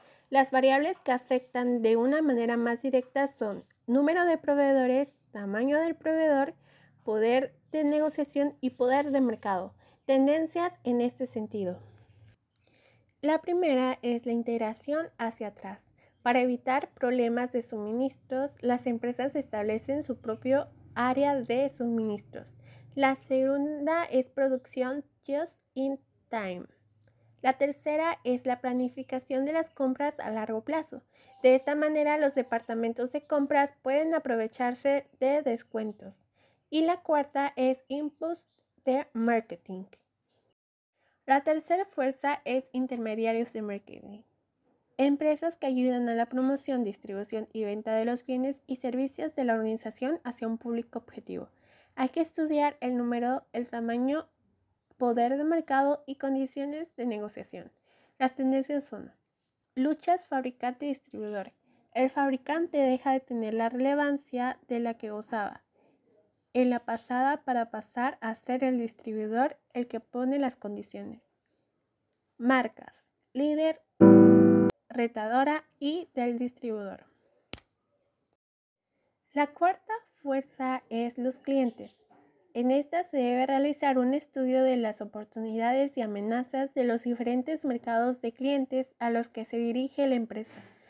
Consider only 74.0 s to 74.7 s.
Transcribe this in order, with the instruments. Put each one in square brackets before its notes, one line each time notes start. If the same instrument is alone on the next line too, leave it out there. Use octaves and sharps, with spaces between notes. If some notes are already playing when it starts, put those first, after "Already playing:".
Already playing: [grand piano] A2 E3 G3 B3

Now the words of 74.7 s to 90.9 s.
retadora y del distribuidor. La cuarta fuerza es los clientes. En esta se debe realizar un estudio de las oportunidades y amenazas de los diferentes mercados de clientes a los que se dirige la empresa.